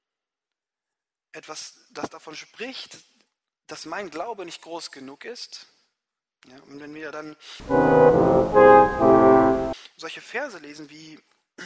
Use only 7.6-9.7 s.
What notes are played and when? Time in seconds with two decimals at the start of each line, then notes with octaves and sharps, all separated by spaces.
7.70 C3 D#3 B3 C#4 B4 C5
8.11 A1 F2 C3
8.54 C2 G#4 C5
8.99 A2 C3 A3 E4 G4